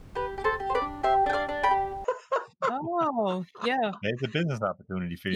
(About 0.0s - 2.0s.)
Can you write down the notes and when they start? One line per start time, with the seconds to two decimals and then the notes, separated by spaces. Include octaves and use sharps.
0.15 G4 B4
0.38 G4
0.44 A4 C5
0.60 G4
0.70 C5
0.75 B4 D5
0.81 D4
1.03 G4 C5 E5
1.26 D4 G5
1.33 D5 F5
1.49 D4
1.63 G5 B5
1.71 G4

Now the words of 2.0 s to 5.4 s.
oh, yeah. It's a business opportunity for you.